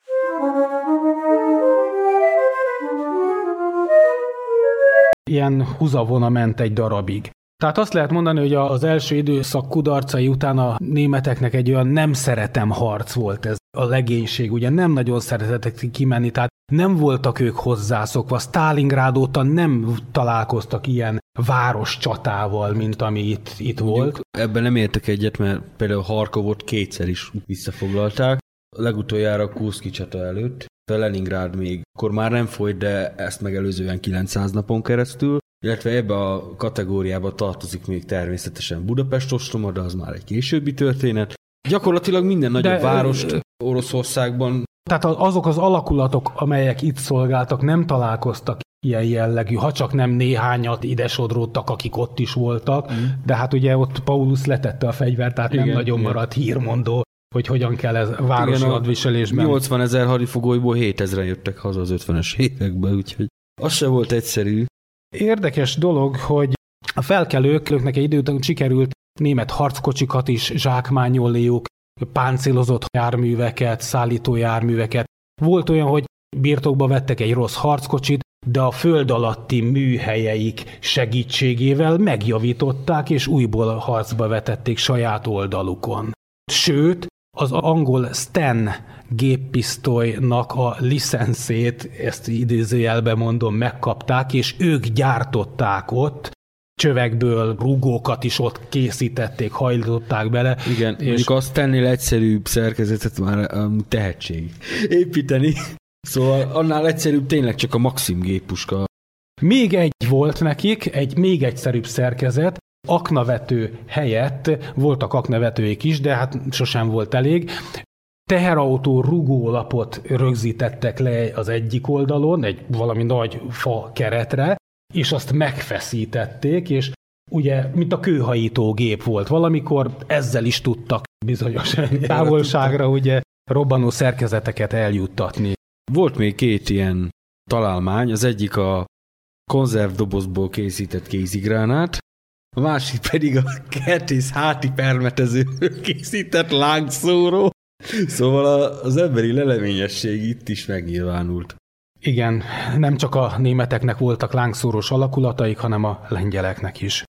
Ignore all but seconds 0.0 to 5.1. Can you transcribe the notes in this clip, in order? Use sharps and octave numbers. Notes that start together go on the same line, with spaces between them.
C5
E4
C#4
C#4
C#4
D#4
D#4
D#4
A4
D#4
C5
G4
G4
G5
E5
C5
C5
B4
D4
D4
F#4
G#4
F4
F4
F4
D#5
B4
B4
B4
A#4
C#5
C#5
E5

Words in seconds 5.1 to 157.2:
Ilyen húzavona ment egy darabig. Tehát azt lehet mondani, hogy az első időszak kudarcai után a németeknek egy olyan nem szeretem harc volt ez a legénység, ugye nem nagyon szeretettek kimenni, tehát nem voltak ők hozzászokva. Stalingrad óta nem találkoztak ilyen város csatával, mint ami itt, itt volt. Ebben nem értek egyet, mert például Harkovot kétszer is visszafoglalták. Legutoljára Kurszki csata előtt, a Leningrád még akkor már nem folyt, de ezt megelőzően 900 napon keresztül, illetve ebbe a kategóriába tartozik még természetesen Budapest ostroma, de az már egy későbbi történet. Gyakorlatilag minden nagyobb de, várost Oroszországban. Tehát azok az alakulatok, amelyek itt szolgáltak, nem találkoztak ilyen jellegű, ha csak nem néhányat ide sodródtak, akik ott is voltak, mm. de hát ugye ott Paulus letette a fegyvert, tehát igen, nem nagyon igen. maradt hírmondó, hogy hogyan kell ez városi igen, hadviselésben. 80 ezer hadifogolyból 7000 jöttek haza az 50-es években, úgyhogy az se volt egyszerű. Érdekes dolog, hogy a felkelőknek egy idő után sikerült német harckocsikat is zsákmányolniuk, páncélozott járműveket, szállító járműveket. Volt olyan, hogy birtokba vettek egy rossz harckocsit, de a föld alatti műhelyeik segítségével megjavították, és újból harcba vetették saját oldalukon. Sőt, az angol Sten géppisztolynak a licenszét, ezt idézőjelben mondom, megkapták, és ők gyártották ott, csövekből rugókat is ott készítették, hajlították bele. Igen, és mondjuk azt tennél egyszerűbb szerkezetet már um, tehetség építeni. Szóval annál egyszerűbb tényleg csak a Maxim géppuska. Még egy volt nekik, egy még egyszerűbb szerkezet, aknavető helyett voltak aknavetőik is, de hát sosem volt elég. Teherautó rugólapot rögzítettek le az egyik oldalon, egy valami nagy fa keretre, és azt megfeszítették, és ugye, mint a kőhajító gép volt valamikor, ezzel is tudtak bizonyos távolságra ugye robbanó szerkezeteket eljuttatni. Volt még két ilyen találmány, az egyik a konzervdobozból készített kézigránát, a másik pedig a kertész háti permetező készített lángszóró. Szóval az emberi leleményesség itt is megnyilvánult. Igen, nem csak a németeknek voltak lángszóros alakulataik, hanem a lengyeleknek is.